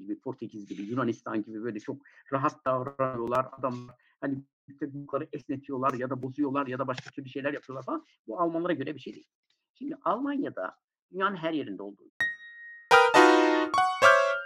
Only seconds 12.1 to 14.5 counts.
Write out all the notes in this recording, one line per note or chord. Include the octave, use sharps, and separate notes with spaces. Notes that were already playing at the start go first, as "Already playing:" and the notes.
A#6
A#4 B4 G5 A#5 D#6 F6
D#4 F4 F#4 B4 D#5 A5
F#5 C#6
C5 C#5 E5 D6 F6 G6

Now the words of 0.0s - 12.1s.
gibi, Portekiz gibi, Yunanistan gibi böyle çok rahat davranıyorlar. Adamlar hani bunları esnetiyorlar ya da bozuyorlar ya da başka türlü şeyler yapıyorlar falan. Bu Almanlara göre bir şey değil. Şimdi Almanya'da dünyanın her yerinde olduğu